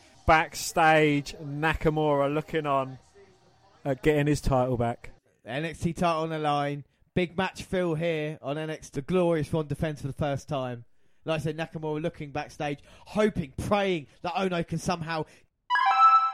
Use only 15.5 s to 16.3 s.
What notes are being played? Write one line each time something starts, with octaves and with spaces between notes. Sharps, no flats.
B5
G#6
C6
G5
E6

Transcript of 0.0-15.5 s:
Backstage, Nakamura looking on at getting his title back. NXT title on the line. Big match feel here on NXT. The glorious one defense for the first time. Like I said, Nakamura looking backstage, hoping, praying that Ohno can somehow